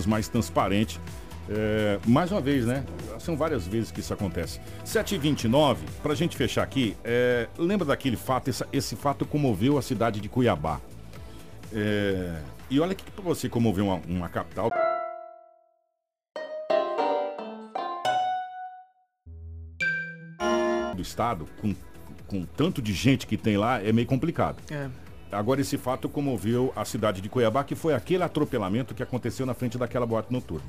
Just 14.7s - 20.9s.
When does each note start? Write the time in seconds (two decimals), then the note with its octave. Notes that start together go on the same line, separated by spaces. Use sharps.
14.71 E5 F5
16.36 D#5
16.70 F4 G4 G#4 D#5 E5
16.98 B3 D4 G4 G#4 A#4
17.38 A3
17.75 F4 G5
18.05 F#5
19.26 E2
19.80 E3 G6 D7
20.40 B1 G#3 A#3 F4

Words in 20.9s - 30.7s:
do estado, com, com tanto de gente que tem lá, é meio complicado. É. Agora, esse fato comoveu a cidade de Cuiabá, que foi aquele atropelamento que aconteceu na frente daquela boate noturna.